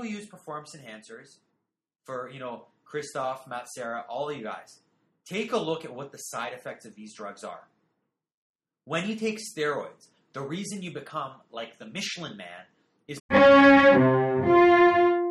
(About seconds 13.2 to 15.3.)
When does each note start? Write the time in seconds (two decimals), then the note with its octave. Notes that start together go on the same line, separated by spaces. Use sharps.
13.35 C#4
13.98 C3
14.48 F4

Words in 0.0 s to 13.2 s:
use performance enhancers for, you know, Christoph, Matt Serra, all of you guys. Take a look at what the side effects of these drugs are. When you take steroids, the reason you become like the Michelin man is